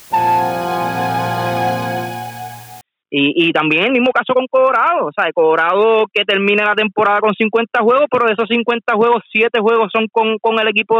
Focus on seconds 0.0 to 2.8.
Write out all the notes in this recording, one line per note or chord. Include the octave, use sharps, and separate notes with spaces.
C2 F2 A#2 F3 F#5 G#5 A5